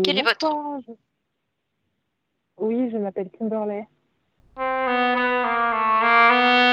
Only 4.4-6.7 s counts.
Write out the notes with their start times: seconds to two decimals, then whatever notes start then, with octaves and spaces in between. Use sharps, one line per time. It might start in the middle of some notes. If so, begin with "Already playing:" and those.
4.59 C4
4.87 B3
5.16 B3
5.44 A#3
5.73 A3
6.02 A#3
6.30 B3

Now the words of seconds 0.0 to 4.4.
Quel est votre- je- Oui, je m'appelle Kimberley.